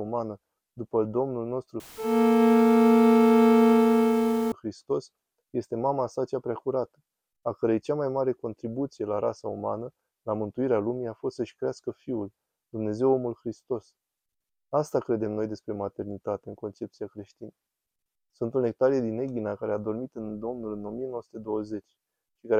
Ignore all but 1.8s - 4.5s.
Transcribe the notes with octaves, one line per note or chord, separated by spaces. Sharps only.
A#3 A4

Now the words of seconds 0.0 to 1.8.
umană, după Domnul nostru